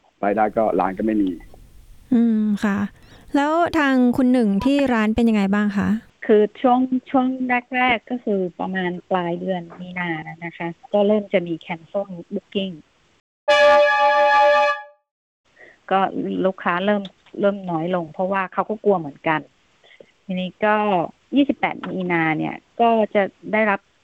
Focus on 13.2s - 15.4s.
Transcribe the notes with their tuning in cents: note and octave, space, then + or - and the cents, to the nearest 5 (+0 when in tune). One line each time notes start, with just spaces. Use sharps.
D5 +0 G#5 +25